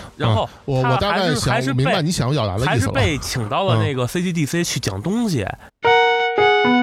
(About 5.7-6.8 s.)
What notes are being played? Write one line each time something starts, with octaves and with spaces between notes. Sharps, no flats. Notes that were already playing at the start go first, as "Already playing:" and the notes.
A#4 F#5
G#4 F#5
B3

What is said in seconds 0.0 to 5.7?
然后我我大概想还是明白你想要表达的还是意思了。被请到了嗯那个 CGDC 去讲东西，